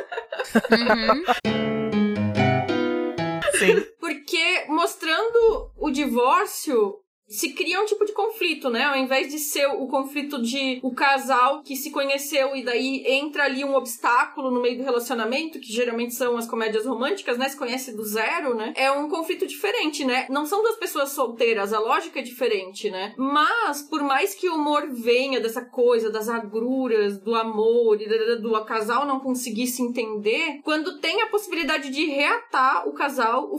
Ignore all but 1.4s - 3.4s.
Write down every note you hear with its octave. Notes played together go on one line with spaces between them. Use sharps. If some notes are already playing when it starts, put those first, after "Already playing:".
D2 A#2 C#3 A3
G#3
G#2
G#2 C3 F#5
B3 D#4 F4
E3